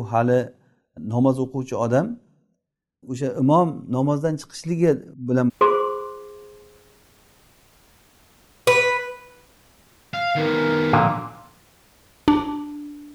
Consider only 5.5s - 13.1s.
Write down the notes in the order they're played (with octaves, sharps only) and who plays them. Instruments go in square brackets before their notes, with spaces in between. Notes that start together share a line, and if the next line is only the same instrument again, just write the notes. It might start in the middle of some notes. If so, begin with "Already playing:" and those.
[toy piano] F4 G#4 C5 C6 D6
[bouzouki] B4
[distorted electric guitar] F5
[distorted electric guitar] D#3 B3 [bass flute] A#4
[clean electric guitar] A#2 D3 F5
[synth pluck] D4